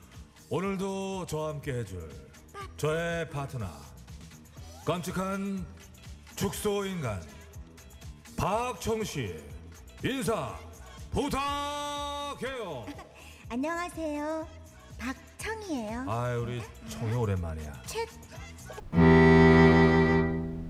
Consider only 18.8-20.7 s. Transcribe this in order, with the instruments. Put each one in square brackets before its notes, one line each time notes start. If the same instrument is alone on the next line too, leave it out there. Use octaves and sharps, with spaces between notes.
[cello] E2 G4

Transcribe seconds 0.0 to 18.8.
오늘도 저와 함께 해줄 저의 파트너 깜찍한 축소인간 박청 씨 인사 부탁해요. 안녕하세요. 박청이에요. 아 우리 청이 오랜만이야.